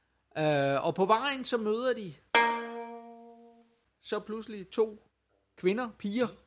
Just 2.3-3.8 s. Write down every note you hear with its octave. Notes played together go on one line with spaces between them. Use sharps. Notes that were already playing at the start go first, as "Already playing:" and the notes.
A#3